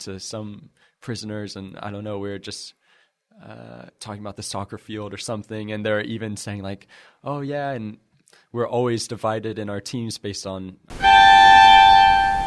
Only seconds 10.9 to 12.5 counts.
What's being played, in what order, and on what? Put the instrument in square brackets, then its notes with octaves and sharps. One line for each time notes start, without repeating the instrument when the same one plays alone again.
[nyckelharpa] G5 A5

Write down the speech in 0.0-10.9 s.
to some prisoners, and I don't know, we are just uh, talking about the soccer field or something, and they're even saying like, "Oh yeah," and we're always divided in our teams based on